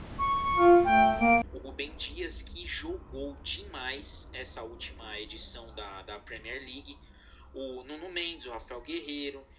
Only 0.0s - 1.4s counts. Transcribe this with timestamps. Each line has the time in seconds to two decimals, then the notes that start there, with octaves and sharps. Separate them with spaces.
0.18 C#6
0.56 F4
0.84 A3 G5
1.20 A#3 D7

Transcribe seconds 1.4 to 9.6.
o Rubem Dias, que jogou demais essa última edição da, da Premier League, o Nuno Mendes, o Rafael Guerreiro.